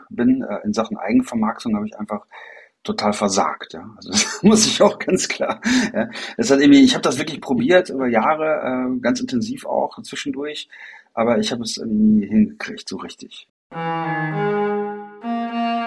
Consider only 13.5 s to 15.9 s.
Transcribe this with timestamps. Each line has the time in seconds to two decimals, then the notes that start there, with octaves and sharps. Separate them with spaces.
13.74 E3
14.04 D#3
14.34 G#3
15.22 A#3
15.52 A#3